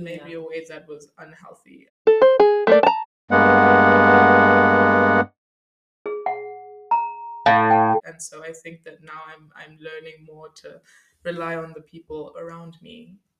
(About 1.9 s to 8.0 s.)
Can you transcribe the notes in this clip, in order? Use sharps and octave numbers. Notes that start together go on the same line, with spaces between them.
A4
C5
G#4
A3 A#3 D5
A5 A#5
G2 G#3 A#3 B3 F#5
G#4
F#5
A#5
A2 F5
G5